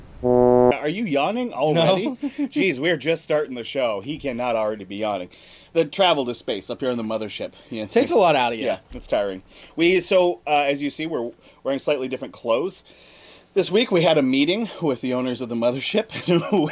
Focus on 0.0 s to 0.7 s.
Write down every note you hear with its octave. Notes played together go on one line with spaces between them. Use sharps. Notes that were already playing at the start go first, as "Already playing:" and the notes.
B2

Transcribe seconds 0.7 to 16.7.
Are you yawning already? No. Jeez, we're just starting the show. He cannot already be yawning. The travel to space up here on the mothership. Yeah, Takes a lot out of you. Yeah, it's tiring. We so uh, as you see, we're wearing slightly different clothes. This week we had a meeting with the owners of the mothership.